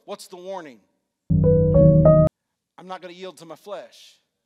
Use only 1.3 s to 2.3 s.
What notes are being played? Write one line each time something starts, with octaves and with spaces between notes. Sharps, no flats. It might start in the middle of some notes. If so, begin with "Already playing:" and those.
Already playing: G#1 F#2 D#3 F#3
B4
E1 D#2 D#3 F#3 C#5
D#5